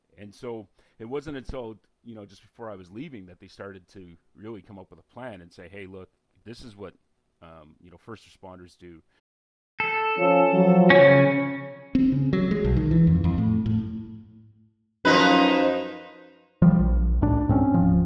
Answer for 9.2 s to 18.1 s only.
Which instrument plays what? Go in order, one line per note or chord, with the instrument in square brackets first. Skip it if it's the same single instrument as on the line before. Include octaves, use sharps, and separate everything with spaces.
[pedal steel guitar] A4
[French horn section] F3 C#4
F3 F#3
[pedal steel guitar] C#3 C#4 [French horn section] C#5
[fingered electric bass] C4
C#3
F#3
G#3
B1
D#3
E3
F2
F2
A2
A2
[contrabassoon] F#2 [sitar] F3 D#4 B4
[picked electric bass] F3 G3
A#1
C2 A2 D4
G#2 C4 C#4
D1 F3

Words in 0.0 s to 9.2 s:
and so it wasn't until you know just before I was leaving that they started to really come up with a plan and say, "Hey, look, this is what um, you know first responders do